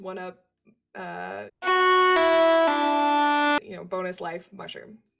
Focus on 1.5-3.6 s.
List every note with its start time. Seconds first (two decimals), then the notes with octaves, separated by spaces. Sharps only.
1.64 F#4
2.16 E4
2.67 D4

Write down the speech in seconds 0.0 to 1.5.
one up, uh,